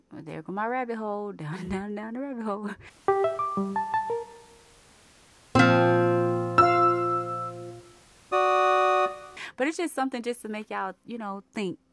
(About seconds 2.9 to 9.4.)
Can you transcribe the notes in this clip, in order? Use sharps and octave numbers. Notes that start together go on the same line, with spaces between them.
G4
E5
D6
G3
A5
A5
A#4
A#2 F3 C4
F4 F5 E6
F#4 D5 D#6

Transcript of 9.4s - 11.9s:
But it's just something just to make y'all you know think